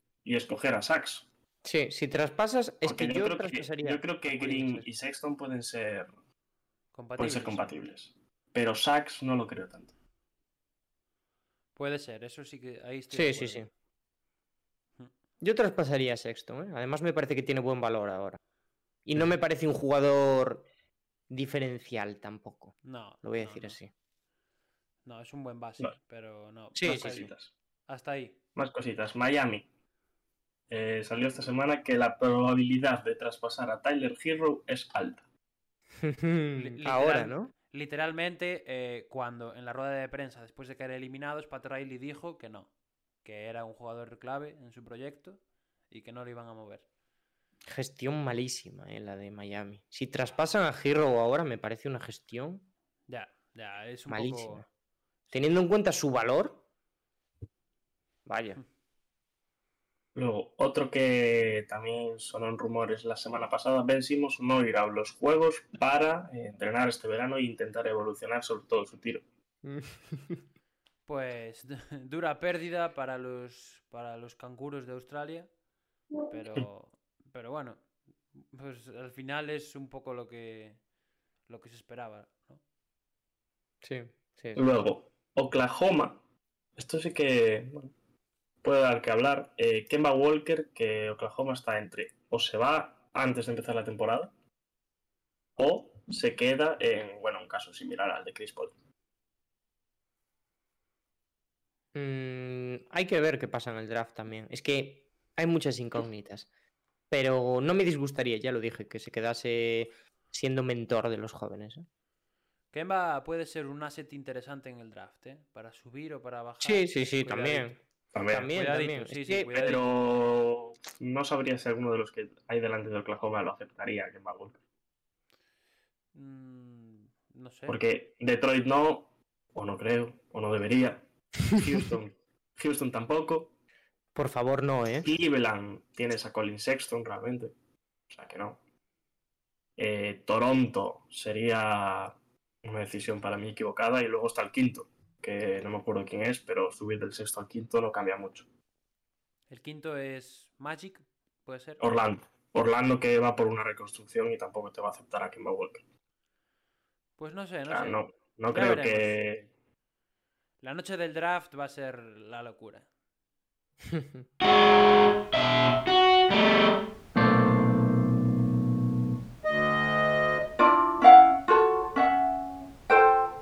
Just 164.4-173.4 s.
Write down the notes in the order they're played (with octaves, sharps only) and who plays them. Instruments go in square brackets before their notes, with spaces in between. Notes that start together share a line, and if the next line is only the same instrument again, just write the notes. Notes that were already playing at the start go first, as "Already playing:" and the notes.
[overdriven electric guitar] G#3 F#4
B2 E5
F#4
G3 A3
[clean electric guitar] B1 A#2 A3 C5 D5
[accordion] D2 D#5
[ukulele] D4 E4 F4 D5
C#4 E4 F5 F#5
F4 F#4 A4 C#5
C#4 E5 F#5
F4 A4 C5 G5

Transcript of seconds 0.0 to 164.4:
y escoger a Sachs. sí, si traspasas, es Porque que yo, yo, creo que, traspasaría. yo creo que Green Sexton. y Sexton pueden ser, pueden Compatibles. ser compatibles. Pero Sachs no lo creo tanto. Puede ser, eso sí que. Ahí estoy Sí, sí, sí. Yo traspasaría a Sexton, ¿eh? Además me parece que tiene buen valor ahora. Y no me parece un jugador diferencial tampoco. No. Lo voy a no, decir no. así. No, es un buen base, pero no. Sí, Más hasta, ahí. cositas. hasta ahí. Más cositas. Miami. Eh, salió esta semana que la probabilidad de traspasar a Tyler Hero es alta. Ahora, ¿no? Literalmente, eh, cuando en la rueda de prensa, después de caer eliminados, Pat Riley dijo que no. Que era un jugador clave en su proyecto y que no lo iban a mover. Gestión malísima, ¿eh? La de Miami. Si traspasan a Hero ahora, me parece una gestión Ya, ya, es un malísima. poco. Teniendo en cuenta su valor. Vaya. Luego, otro que también sonó en rumores la semana pasada, Ben Simmons no irá a los juegos para eh, entrenar este verano e intentar evolucionar sobre todo su tiro. Pues dura pérdida para los, para los canguros de Australia. Pero, pero bueno, pues al final es un poco lo que, lo que se esperaba. ¿no? Sí, sí. Luego, Oklahoma. Esto sí que bueno, puede dar que hablar. Eh, Kemba Walker, que Oklahoma está entre o se va antes de empezar la temporada o se queda en, bueno, un caso similar al de Chris Paul. Mm, hay que ver qué pasa en el draft también. Es que hay muchas incógnitas. Pero no me disgustaría, ya lo dije, que se quedase siendo mentor de los jóvenes. ¿eh? Kemba puede ser un asset interesante en el draft, ¿eh? Para subir o para bajar. Sí, sí, sí, Cuidadito. también. También. También, Cuidadito, también. sí, Es sí, que- cuidadito. Pero no sabría si alguno de los que hay delante de Oklahoma lo aceptaría, Kemba Walker. Mm, no sé. Porque Detroit no, o no creo, o no debería. Houston, Houston tampoco. Por favor, no, ¿eh? Cleveland tienes a Colin Sexton realmente. O sea que no. Eh, Toronto sería una decisión para mí equivocada. Y luego está el quinto, que no me acuerdo quién es, pero subir del sexto al quinto no cambia mucho. El quinto es Magic, puede ser. Orlando. Orlando que va por una reconstrucción y tampoco te va a aceptar a Kemba Walker. Pues no sé, no O sea, sé. no, creo veremos. que. La noche del draft va a ser la locura.